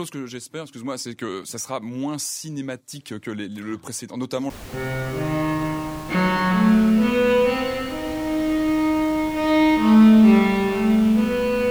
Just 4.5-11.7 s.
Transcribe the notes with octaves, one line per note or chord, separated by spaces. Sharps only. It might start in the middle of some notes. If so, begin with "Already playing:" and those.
C3
D#3
F#3
A3
B3
C4
D#4
D#4
A3
G3
A3
B3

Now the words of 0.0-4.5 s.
chose que j'espère, excuse-moi, c'est que ça sera moins cinématique que les- le précédent, notamment